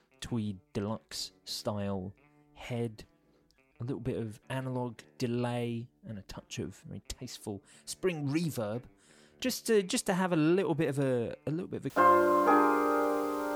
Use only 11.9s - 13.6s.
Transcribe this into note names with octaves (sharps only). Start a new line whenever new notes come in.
G2 F4 C5 C6
D4 G4 G#4 A#4